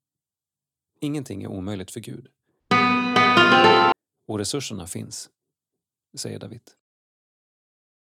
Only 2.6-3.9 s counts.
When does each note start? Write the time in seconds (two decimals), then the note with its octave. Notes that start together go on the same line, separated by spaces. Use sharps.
2.71 B3
3.16 B3
3.37 F4
3.52 C4
3.64 A4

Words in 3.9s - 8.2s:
och resurserna finns, säger David.